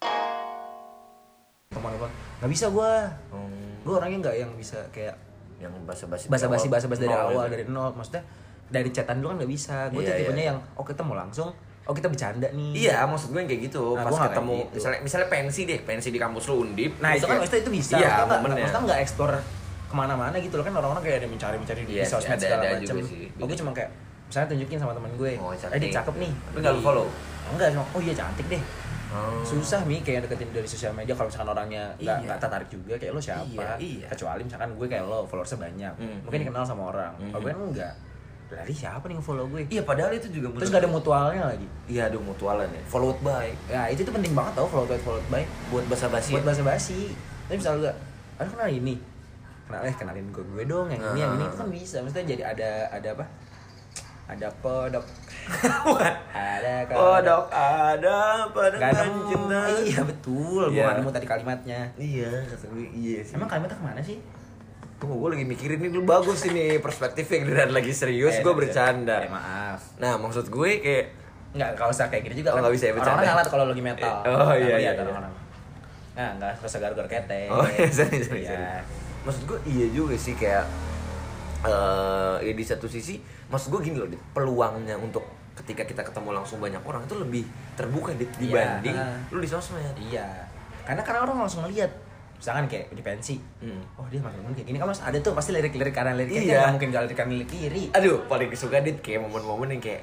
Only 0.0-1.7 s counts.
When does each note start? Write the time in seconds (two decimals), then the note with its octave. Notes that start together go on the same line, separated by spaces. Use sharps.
0.02 G#3 A#3 F#4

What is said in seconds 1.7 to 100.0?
ketemu apa nggak bisa gue. Hmm. Gue orangnya nggak yang bisa kayak Yang basa-basi. basa-basi basa-basi dari awal gitu. dari nol maksudnya dari chatan dulu kan nggak bisa gue Iya, tuh tipenya iya. yang oh kita mau langsung oh kita bercanda. Nih Iya, maksud gue yang kayak gitu. Nah, Pas ketemu, gitu. misalnya misalnya pensi deh, pensi di kampus lu undip. nah itu kan kayak- maksudnya itu bisa. Iya, Maksudnya nggak- maksudnya nggak explore ke mana-mana gitu loh. Kan orang-orang kayak ada mencari-mencari di Iya sih, sosmed ada- segala macam oh gue cuma kayak misalnya tunjukin sama teman gue. Oh, eh dia cakep nih. Tapi nggak lu follow? enggak cuma oh iya cantik deh. Oh. susah mi kayak deketin dari sosial media. Kalau misalkan orangnya nggak Iya. tertarik juga kayak lo siapa? Iya, iya. kecuali misalkan gue kayak lo followersnya banyak. Hmm, mungkin hmm. dikenal sama orang. Hmm, kalau gue kan enggak berarti siapa nih nge-follow gue? Iya, padahal itu juga terus gak ada mutualnya lagi? Iya, ada mutualan ya. Followed by. Ya itu tuh penting banget tau follow by follow by. Buat basa-basi. buat bahasa basi tapi misalnya gak ada kenal ini. Kenal eh kenalin gue gue dong yang ini yang ini. Itu kan bisa maksudnya jadi ada ada apa? Ada kodok Bukan. ada Oh, dok, ada pada cinta. iya betul. Gue Iya. gak nemu tadi kalimatnya. Iya, kata gue iya sih. emang kalimatnya ke mana sih Tunggu, gue lagi mikirin ini dulu bagus ini perspektifnya dan lagi serius, Eh, gue sorry, bercanda. Eh, maaf Nah, maksud gue kayak Nggak, kalau usah kayak gitu juga Oh, kan nggak bisa ya, bercanda. Orang-orang ngalat kalau lagi metal Eh, oh, Nggak iya, lihat iya, orang-orang Nah, nggak usah garuk kete Oh iya, sorry, sorry, Iya. sorry. Maksud gue iya juga sih kayak eh ya di satu sisi, maksud gue gini loh, peluangnya untuk ketika kita ketemu langsung banyak orang itu lebih terbuka Iya, dibanding ah. lu di sosmed. Iya Karena karena orang langsung ngeliat Misalkan kayak di pensi Hmm. Oh dia makin kayak gini kan ada tuh pasti lirik-lirik kanan lirik kiri Iya. nggak mungkin gak lirik kanan lirik kiri Aduh, paling suka Dit kayak momen-momen yang kayak